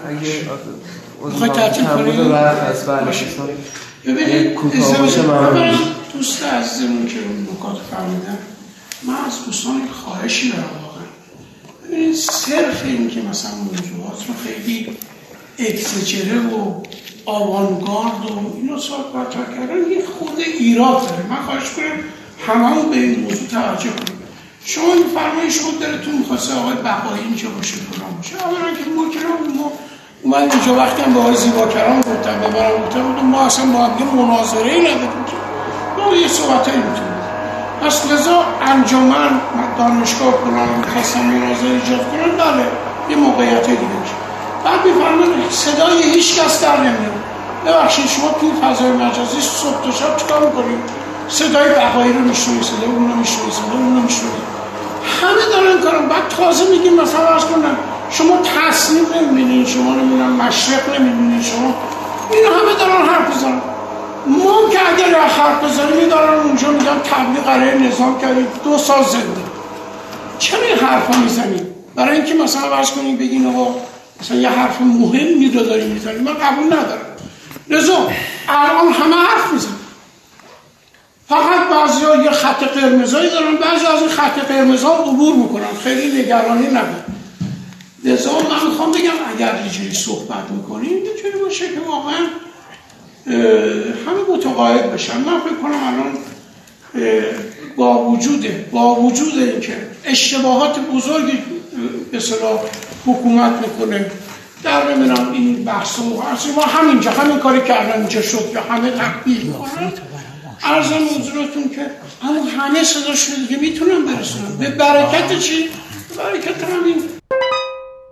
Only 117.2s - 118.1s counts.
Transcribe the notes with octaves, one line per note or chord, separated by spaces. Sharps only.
C5
B5
D#6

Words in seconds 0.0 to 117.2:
اگه می‌خوای ترتیب کنید از ببینید دوست عزیزمون که اون نکات فرمودن من از دوستان خواهشی دارم واقعا. ببینید صرف این که مثلا موضوعات رو خیلی اکسجره و آوانگارد و اینو صحبت کردن یه خود ایراد داره. من خواهش کنم همه به این موضوع توجه کنیم. شما این فرمایش خود دلتون می‌خواسته آقای بقایی اینجا باشه فلان باشه. اولا که ما که ما من اینجا وقتی هم با زیبا کرام گفتم به من گفتم ما اصلا با هم مناظره ای نداریم ما یه صحبت هایی می‌تونیم. پس لذا انجمن دانشگاه کنن می‌خواستم مناظره ایجاد کنن بله یه موقعیت دیگه بعد میفرمایید صدای هیچ کس در نمیاد. ببخشید شما تو فضای مجازی صبح تا شب چیکار می‌کنید؟ صدای بقایی رو میشنوید صدای اون رو میشنوید صدای اون رو میشنوید. همه دارن کارم بعد تازه میگیم مثلا ورز کنن شما تصمیم نمی‌بینید شما نمی‌دونم مشرق نمی‌بینید شما این همه دارن حرف بزنن ما که اگر حرف بزنیم دارن اونجا میگن تبلیغ علیه نظام کردیم دو سال زنده. چرا این حرف ها می‌زنیم برای اینکه مثلا ورز کنیم بگین آقا مثلا یه حرف مهمی رو داریم می‌زنیم من قبول ندارم. لذا الان همه حرف می‌زنن. فقط بعضی ها یه خط قرمزایی دارن بعضی از این خط قرمزها عبور می‌کنن. خیلی نگرانی نبود لذا من می‌خوام بگم اگر اینجوری صحبت می‌کنیم می‌تونی باشه که واقعا همه متقاعد بشن. من فکر کنم الان با وجوده. با وجود اینکه اشتباهات بزرگی به حکومت می‌کنه. در نمی‌دونم این بحث و ما همینجا همین کاری که اینجا شد یا همه تقبیل ارزم حضورتون که اما همه صدا شده که می‌تونم برسونم. به برکت چی؟ به برکت همین